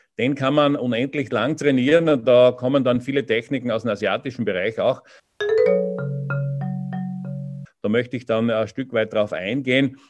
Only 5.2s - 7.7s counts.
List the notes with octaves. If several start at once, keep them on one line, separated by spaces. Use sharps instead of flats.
G#4
A4
B4
F#3 C#5
C#3
C#3
F#3
F#3
C#3